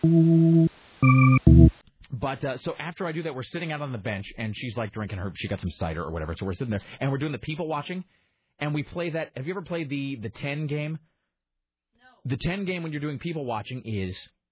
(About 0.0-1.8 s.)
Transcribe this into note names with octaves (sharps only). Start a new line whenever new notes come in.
E3
C3 D6
D2 B2 E3